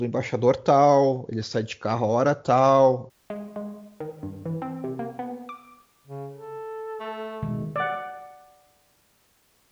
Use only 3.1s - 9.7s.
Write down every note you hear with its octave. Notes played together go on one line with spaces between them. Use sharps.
G#3
G#3
D#3
G2
E3
C4
C3
A#3
B3
D6
C#3
A4
A3
B2 D#3 G#3
D5 F#5